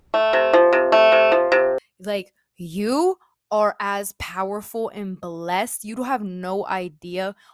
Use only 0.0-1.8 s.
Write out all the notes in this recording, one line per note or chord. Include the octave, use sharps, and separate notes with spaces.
A3
C3
F3
C3
A3
C3
F3
C3